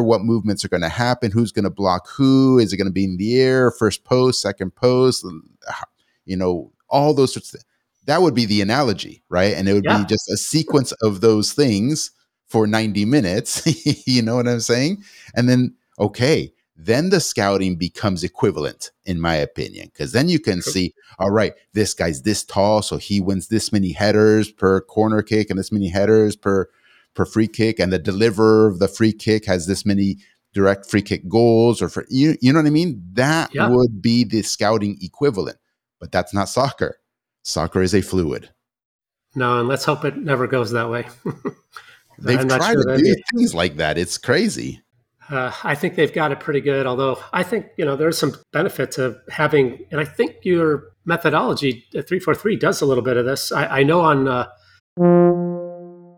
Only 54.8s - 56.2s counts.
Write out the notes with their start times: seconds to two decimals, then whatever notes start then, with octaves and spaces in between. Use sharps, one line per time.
54.99 F3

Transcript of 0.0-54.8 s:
what movements are going to happen who's going to block who is it going to be in the air first post second post you know all those sorts of things that would be the analogy right? And it would yeah. be just a sequence of those things for 90 minutes you know what i'm saying? And then okay then the scouting becomes equivalent in my opinion because then you can see all right this guy's this tall so he wins this many headers per corner kick and this many headers per per free kick, and the deliverer of the free kick has this many direct free kick goals, or for you, you know what I mean? That yeah. would be the scouting equivalent, but that's not soccer. Soccer is a fluid. No, and let's hope it never goes that way. they've tried sure to do be. things like that. It's crazy. Uh, I think they've got it pretty good. Although I think you know there's some benefit to having, and I think your methodology at three four three does a little bit of this. I, I know on uh,